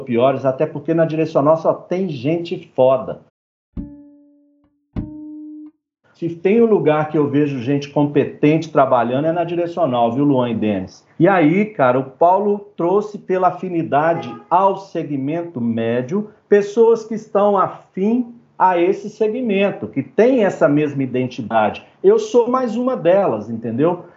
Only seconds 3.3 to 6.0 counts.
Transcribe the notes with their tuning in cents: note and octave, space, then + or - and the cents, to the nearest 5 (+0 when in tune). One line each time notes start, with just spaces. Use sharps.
D4 -30
D#4 -40